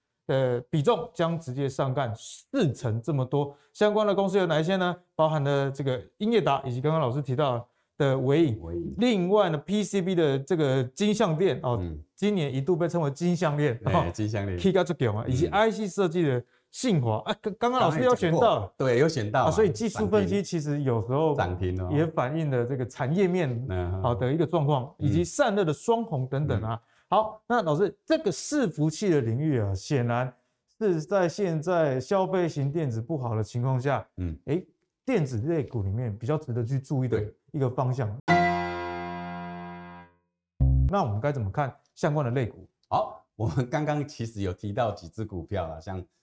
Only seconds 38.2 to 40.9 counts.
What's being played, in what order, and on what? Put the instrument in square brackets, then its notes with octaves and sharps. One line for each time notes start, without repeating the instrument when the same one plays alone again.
[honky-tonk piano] F2 F4 B6
[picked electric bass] C2